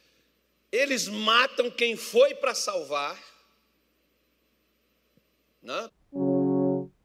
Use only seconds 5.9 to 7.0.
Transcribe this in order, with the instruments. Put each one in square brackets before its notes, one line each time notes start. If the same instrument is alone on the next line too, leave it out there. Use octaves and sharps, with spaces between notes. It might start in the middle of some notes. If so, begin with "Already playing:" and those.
[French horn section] C#3 F#3 C#4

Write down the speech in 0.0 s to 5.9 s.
eles matam quem foi para salvar, né?